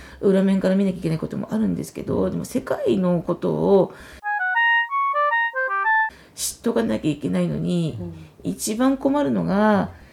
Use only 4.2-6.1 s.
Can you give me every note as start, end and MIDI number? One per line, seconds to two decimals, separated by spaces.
4.25 4.35 80
4.39 4.53 78
4.56 4.81 82
4.91 5.12 85
5.15 5.30 74
5.31 5.47 82
5.55 5.66 72
5.69 5.83 67
5.85 6.04 81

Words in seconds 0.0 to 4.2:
裏面から見なきゃいけないこともあるんですけどでも世界のことを